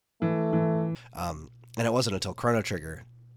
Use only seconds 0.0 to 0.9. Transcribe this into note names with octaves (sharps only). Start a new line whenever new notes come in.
E3 A3
E3